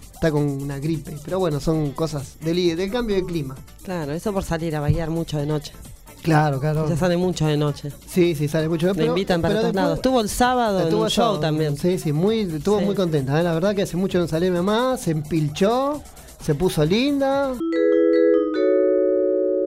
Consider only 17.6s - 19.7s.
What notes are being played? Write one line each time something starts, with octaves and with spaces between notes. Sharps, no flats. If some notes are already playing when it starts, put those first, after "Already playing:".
Already playing: E4
G#4 B4
E4
G#4 B4
D#4
F#4 A4 C#5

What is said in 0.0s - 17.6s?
está con una gripe. Pero bueno, son cosas del, del cambio de clima. Claro, eso por salir a bailar mucho de noche. Claro, claro. Ya sale mucho de noche. Sí, sí, sale mucho. Me invitan para todos lados. Estuvo el sábado en estuvo un el show sábado. también. Sí, sí, muy, estuvo Sí. muy contenta. ¿eh? La verdad que hace mucho no salía mi mamá, se empilchó, se puso linda.